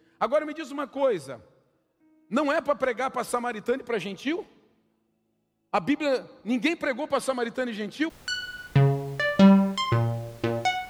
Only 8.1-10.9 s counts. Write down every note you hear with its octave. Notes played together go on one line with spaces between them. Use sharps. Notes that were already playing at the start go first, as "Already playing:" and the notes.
F#6
C#3
D5
G3
C6
A#2
A#2
F#5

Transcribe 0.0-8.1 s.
Agora me diz uma coisa, não é para pregar para samaritano e para gentil? A Bíblia, ninguém pregou para samaritano e gentil?